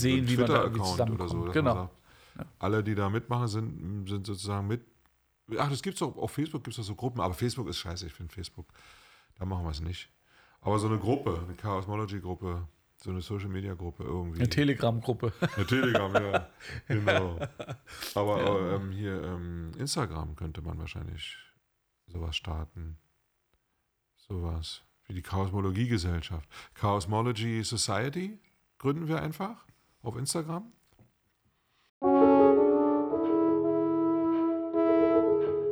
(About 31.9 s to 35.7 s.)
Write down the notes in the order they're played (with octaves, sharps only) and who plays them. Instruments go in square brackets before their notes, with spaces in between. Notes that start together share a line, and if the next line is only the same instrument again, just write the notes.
[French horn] C#4 [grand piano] F#4
[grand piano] A4
G#4
[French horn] D4
[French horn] E4 [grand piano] A4
[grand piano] G#4
G#4
[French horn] E4
[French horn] E4 [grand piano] G#4
[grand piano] A4
A4
A4
G#4
G#4